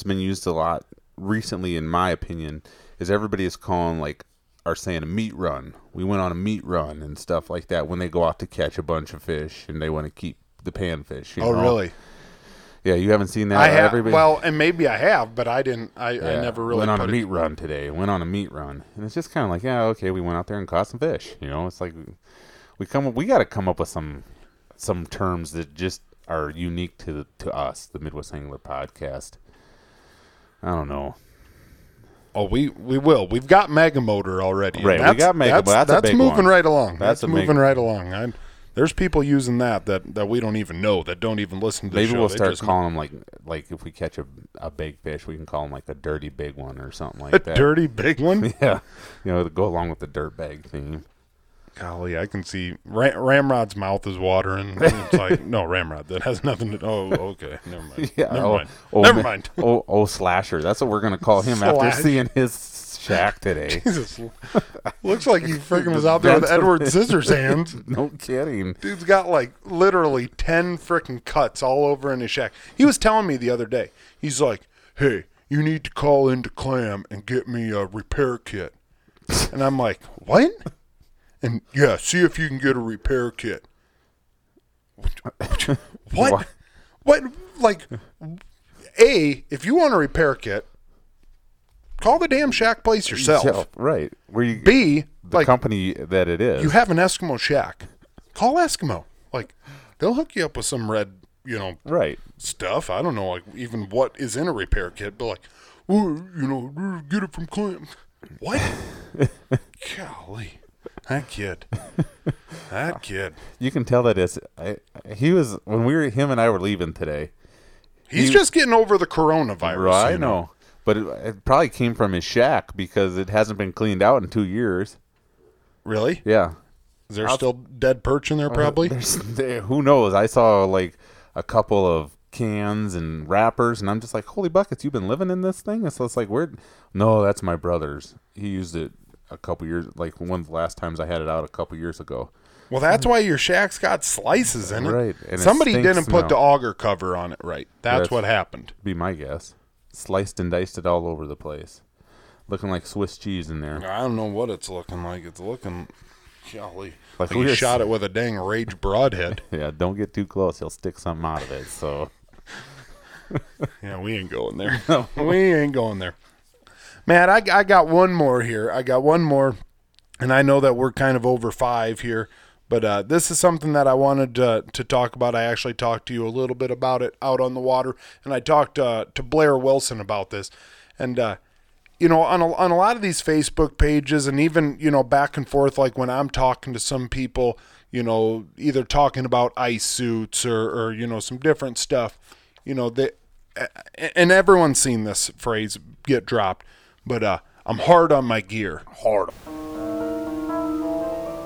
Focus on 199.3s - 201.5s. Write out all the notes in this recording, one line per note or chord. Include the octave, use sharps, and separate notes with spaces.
D#3
A2
A#4
D#3
E4
D#4
E3
C5
A#5
D5